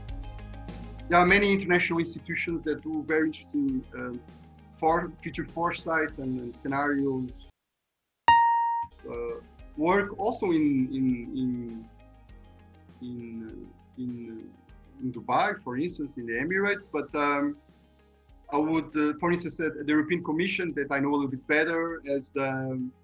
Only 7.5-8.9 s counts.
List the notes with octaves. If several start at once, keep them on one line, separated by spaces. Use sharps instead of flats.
A#5